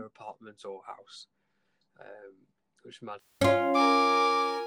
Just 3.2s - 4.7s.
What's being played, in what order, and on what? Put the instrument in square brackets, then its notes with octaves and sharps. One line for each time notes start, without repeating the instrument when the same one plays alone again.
[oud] C#4 F4
[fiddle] A#4 G#5 [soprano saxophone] D6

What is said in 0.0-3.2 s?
apartment or house, um, which Mad